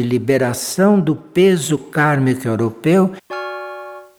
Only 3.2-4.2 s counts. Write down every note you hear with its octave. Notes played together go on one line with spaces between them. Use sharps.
F#4 D5 G#5 C#6 F6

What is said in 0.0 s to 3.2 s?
liberação do peso kármico europeu